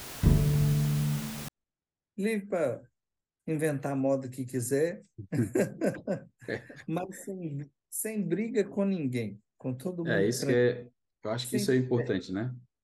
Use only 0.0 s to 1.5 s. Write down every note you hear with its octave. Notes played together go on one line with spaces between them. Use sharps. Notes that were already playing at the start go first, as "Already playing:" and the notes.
D3 A3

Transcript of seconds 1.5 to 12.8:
livre para inventar a moda que quiser, mas sem, sem briga com ninguém, com todo mundo. É isso que é, eu acho que isso é importante, né?